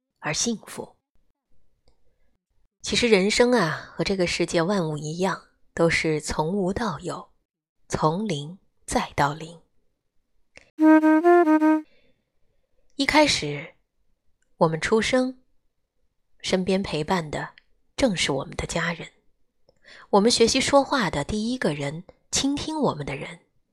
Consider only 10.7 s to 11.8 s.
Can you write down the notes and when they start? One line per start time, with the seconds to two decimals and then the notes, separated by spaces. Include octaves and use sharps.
10.79 D#4
11.02 D#4
11.23 F4
11.45 D#4
11.60 D#4